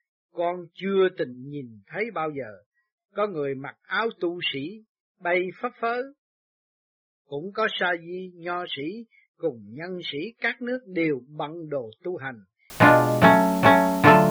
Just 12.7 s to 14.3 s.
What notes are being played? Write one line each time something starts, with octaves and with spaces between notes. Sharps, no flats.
B2 G#3 D4 F4
F#3 A3 C#4
F#3 A3 C#4
D3 F#3 A3 F4 A4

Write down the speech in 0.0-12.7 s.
con chưa từng nhìn thấy bao giờ. Có người mặc áo tu sĩ, bay phấp phới Cũng có sa di, nho sĩ, cùng nhân sĩ các nước đều bận đồ tu hành,